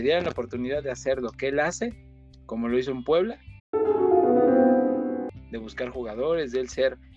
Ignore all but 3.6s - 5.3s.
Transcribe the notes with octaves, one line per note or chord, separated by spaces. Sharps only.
A4
G#4
F#4
F4
B3
B3
C4